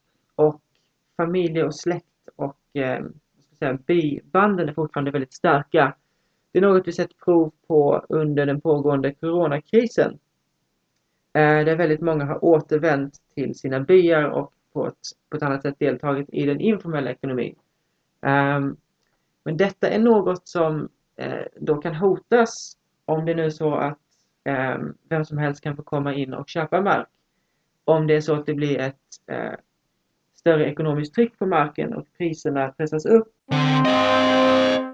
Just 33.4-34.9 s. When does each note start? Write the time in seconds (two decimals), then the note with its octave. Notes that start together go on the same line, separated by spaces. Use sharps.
33.52 D3 C4
33.85 C5 D#5